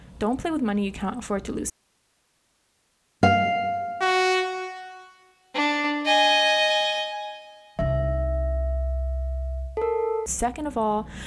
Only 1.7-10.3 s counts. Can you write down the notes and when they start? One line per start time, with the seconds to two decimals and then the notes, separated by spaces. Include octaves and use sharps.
3.23 F5
4.01 F#4
5.55 D4
6.06 D#5 G#5
7.79 C2 D#4 E5
9.77 A4 A#4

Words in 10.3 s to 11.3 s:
Second of all,